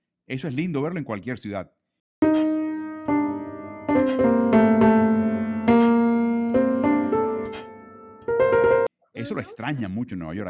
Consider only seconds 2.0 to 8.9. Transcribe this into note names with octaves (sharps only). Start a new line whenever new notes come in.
D#4
D4
D4
C4
C4
A#3
A3
A3
A#3
C4
D4
A4
A#4
C5
A#4
A#4
C5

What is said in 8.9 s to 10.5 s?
Eso lo extraña mucho en Nueva York.